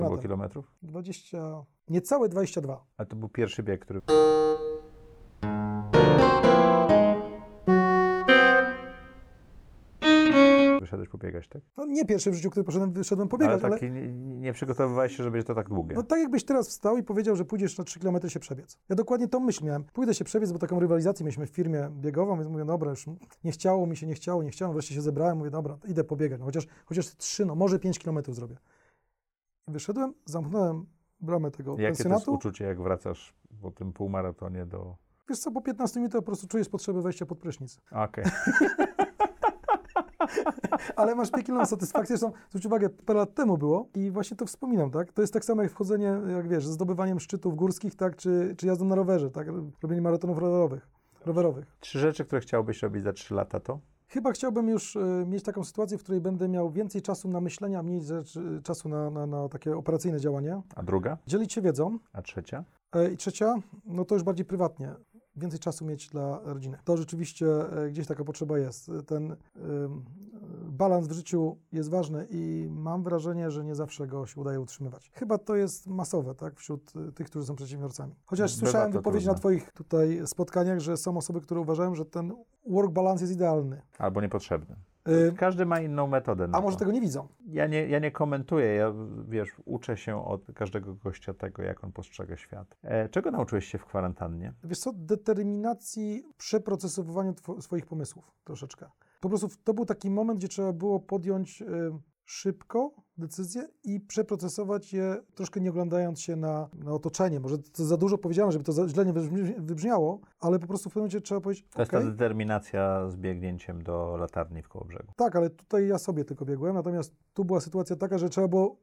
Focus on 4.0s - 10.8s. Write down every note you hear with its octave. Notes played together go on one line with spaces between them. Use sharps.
D#3
G#2
D2 B2 D3 F3 A#4
C4 F#4 A4 C5
F3 A#3 C4 E4 B4
G#3 D#4
F#3 F#4
B3 C4 C5
D#4
C#4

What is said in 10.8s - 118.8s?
wyszedłeś pobiegać, tak? No nie pierwszy w życiu, który poszedłem, wyszedłem Ale pobiegać, ale, taki nie, nie przygotowywałeś się, że będzie to tak długie. no tak jakbyś teraz wstał i powiedział, że pójdziesz na 3 km się przebiec. Ja dokładnie tą myśl miałem. Pójdę się przebiec, bo taką rywalizację mieliśmy w firmie biegową, więc mówię, dobra, już nie chciało mi się, nie chciało, nie chciało, wreszcie się zebrałem, mówię, dobra, idę pobiegać, no, chociaż, chociaż 3, no może 5 km zrobię. Wyszedłem, zamknąłem bramę tego Jakie to jest pensjonatu. uczucie, jak wracasz po tym półmaratonie do... Wiesz co, po 15 minutach po prostu czujesz potrzebę wejścia pod prysznic. Okej. Ale masz piekielną satysfakcję, zresztą zwróć uwagę, parę lat temu było i właśnie to wspominam, tak? To jest tak samo jak wchodzenie, jak wiesz, ze zdobywaniem szczytów górskich, tak? Czy, czy jazdą na rowerze, tak? Robienie maratonów rowerowych. rowerowych. Trzy rzeczy, które chciałbyś robić za trzy lata to? Chyba chciałbym już e, mieć taką sytuację, w której będę miał więcej czasu na myślenie, a mniej rzeczy, czasu na, na, na takie operacyjne działanie. A druga? Dzielić się wiedzą. A trzecia? E, I trzecia, no to już bardziej prywatnie. Więcej czasu mieć dla rodziny. To rzeczywiście e, gdzieś taka potrzeba jest. Ten balans w życiu jest ważny i mam wrażenie, że nie zawsze go się udaje utrzymywać. Chyba to jest masowe, tak, wśród y, tych, którzy są przedsiębiorcami. Chociaż Bywa słyszałem wypowiedzi na Twoich tutaj spotkaniach, że są osoby, które uważają, że ten work balance jest idealny. Albo niepotrzebny. Y, Każdy ma inną metodę a może to. tego nie widzą? Ja nie, ja nie komentuję, ja wiesz, uczę się od każdego gościa tego, jak on postrzega świat. E, czego nauczyłeś się w kwarantannie? Wiesz co, determinacji przeprocesowywania two- swoich pomysłów troszeczkę. Po prostu to był taki moment, gdzie trzeba było podjąć y, szybko decyzje i przeprocesować je, troszkę nie oglądając się na, na otoczenie. Może to za dużo powiedziałem, żeby to za, źle nie wybrzmi- wybrzmiało, ale po prostu w pewnym momencie trzeba powiedzieć, To jest ta determinacja z biegnięciem do latarni w koło brzegu. tak, ale tutaj ja sobie tylko biegłem, natomiast tu była sytuacja taka, że trzeba było